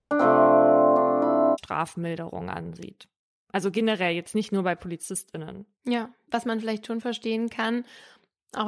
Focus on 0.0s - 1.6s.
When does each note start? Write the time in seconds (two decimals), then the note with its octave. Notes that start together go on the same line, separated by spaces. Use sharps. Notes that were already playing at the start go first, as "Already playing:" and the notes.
0.11 D4
0.19 C3 F3 A3 C4
0.96 D4
1.22 E4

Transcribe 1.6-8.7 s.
Strafmilderung ansieht. Also generell jetzt nicht nur bei PolizistInnen. Ja, was man vielleicht schon verstehen kann, auch